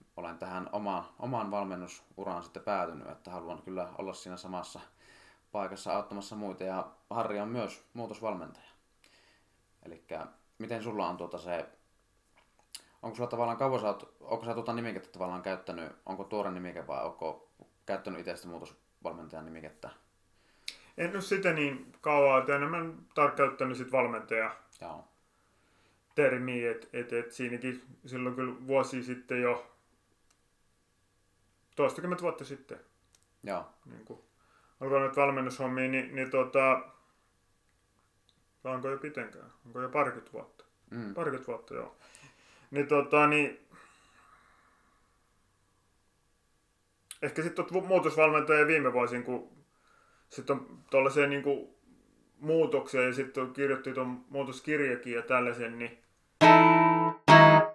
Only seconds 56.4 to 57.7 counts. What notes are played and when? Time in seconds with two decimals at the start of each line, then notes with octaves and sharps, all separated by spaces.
56.41 E3 D#4 E4 A4
57.28 D#3 F#3 G#3 D#4 E4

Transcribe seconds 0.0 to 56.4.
olen tähän oma, omaan valmennusuraan sitten päätynyt, että haluan kyllä olla siinä samassa paikassa auttamassa muita ja Harri on myös muutosvalmentaja. Eli miten sulla on tuota se, onko sulla tavallaan kauan sä oot, onko sä tuota nimikettä tavallaan käyttänyt, onko tuore nimike vai onko käyttänyt itse sitä muutosvalmentajan nimikettä? En ole sitä niin kauan, että enemmän tarkkauttanut sit valmentaja Joo. termiä, että et, et siinäkin silloin kyllä vuosi sitten jo, toistakymmentä vuotta sitten, Joo. niin kuin alkanut valmennushommia, niin, niin tota, onko jo pitenkään, onko jo parikymmentä vuotta, Mm. parikymmentä vuotta joo. Niin tota, niin ehkä sitten muutosvalmentaja viime vuosin, kun sitten on tuollaiseen niin muutokseen ja sitten kirjoitti tuon muutoskirjakin ja tällaisen, niin